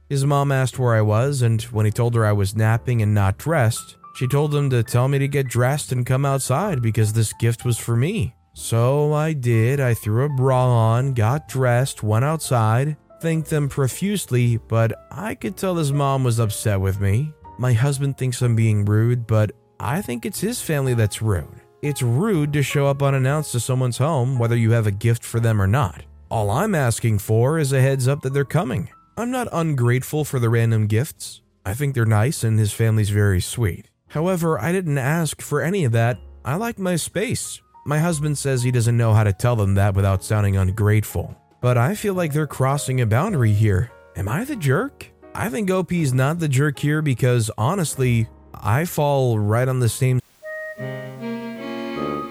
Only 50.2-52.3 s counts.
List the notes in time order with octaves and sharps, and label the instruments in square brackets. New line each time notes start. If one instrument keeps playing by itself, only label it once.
[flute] D#5
[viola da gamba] C3 G#3 [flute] D#5
[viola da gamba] A#3 A#4 [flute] E5
[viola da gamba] A#3 C#4 F4
[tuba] D2 [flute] D#6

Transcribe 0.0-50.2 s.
His mom asked where I was, and when he told her I was napping and not dressed, she told him to tell me to get dressed and come outside because this gift was for me. So I did. I threw a bra on, got dressed, went outside, thanked them profusely, but I could tell his mom was upset with me. My husband thinks I'm being rude, but I think it's his family that's rude. It's rude to show up unannounced to someone's home, whether you have a gift for them or not. All I'm asking for is a heads up that they're coming. I'm not ungrateful for the random gifts. I think they're nice and his family's very sweet. However, I didn't ask for any of that. I like my space. My husband says he doesn't know how to tell them that without sounding ungrateful. But I feel like they're crossing a boundary here. Am I the jerk? I think OP's not the jerk here because honestly, I fall right on the same